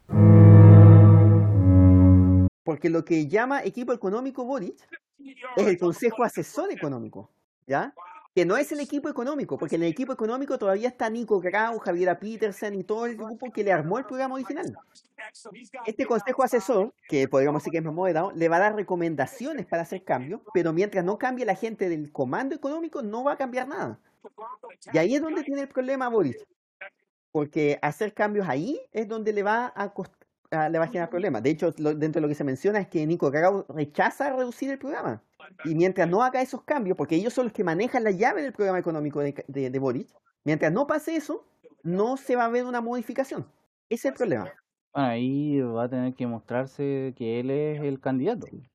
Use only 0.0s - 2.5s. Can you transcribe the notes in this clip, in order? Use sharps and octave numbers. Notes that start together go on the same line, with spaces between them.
G#2 E3
F#2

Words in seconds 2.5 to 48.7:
Porque lo que llama equipo económico Boric es el Consejo Asesor Económico. ¿Ya? Que no es el equipo económico, porque en el equipo económico todavía está Nico Grau, Javiera Petersen y todo el grupo que le armó el programa original. Este consejo asesor, que podríamos decir que es más moderado, le va a dar recomendaciones para hacer cambios, pero mientras no cambie la gente del comando económico, no va a cambiar nada. Y ahí es donde tiene el problema Boris. Porque hacer cambios ahí es donde le va a, cost- a- le va a generar problemas. De hecho, dentro de lo que se menciona es que Nico Grau rechaza reducir el programa. Y mientras no haga esos cambios, porque ellos son los que manejan la llave del programa económico de, de, de Boric, mientras no pase eso, no se va a ver una modificación. Ese es el problema. Ahí va a tener que mostrarse que él es el candidato.